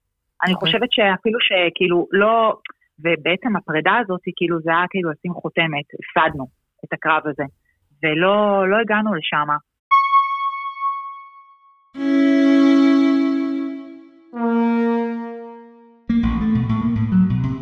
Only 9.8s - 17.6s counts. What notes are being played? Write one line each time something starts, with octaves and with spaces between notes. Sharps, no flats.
C#6
C#4 E4
A#3
A#3
A1
A3
B2
A2
A#3
A2
F#3
B2
C3